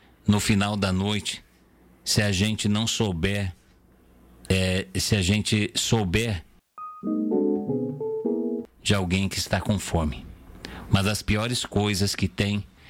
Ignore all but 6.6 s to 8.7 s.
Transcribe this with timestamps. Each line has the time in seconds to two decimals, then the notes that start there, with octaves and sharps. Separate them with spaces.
6.78 D#6
7.03 G3 A3 B3 D#4
7.31 G#3 C4 D4 F#4 A4
7.67 B2 D3 B3 C4 G#4
8.01 A4
8.25 A#3 B3 E4 G#4 A#4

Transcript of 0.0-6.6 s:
no final da noite se a gente não souber é, se a gente souber